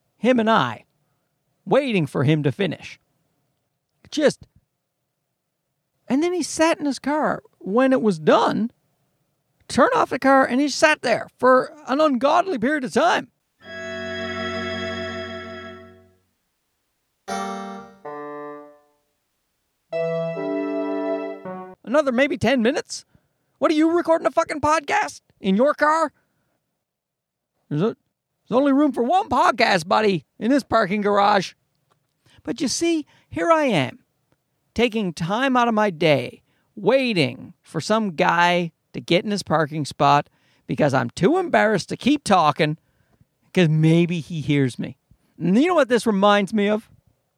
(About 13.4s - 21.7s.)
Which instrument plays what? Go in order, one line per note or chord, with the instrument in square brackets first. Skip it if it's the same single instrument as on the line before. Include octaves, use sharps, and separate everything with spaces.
[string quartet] F#2 A#3 F#4 E5 G#6 A6
[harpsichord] G3 A#3 A4
[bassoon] D3
[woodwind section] E3 [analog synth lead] E5
[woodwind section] G3 D4 A4
[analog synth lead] F#3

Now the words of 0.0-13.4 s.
him and I, waiting for him to finish. Just and then he sat in his car when it was done, turned off the car, and he sat there for an ungodly period of time.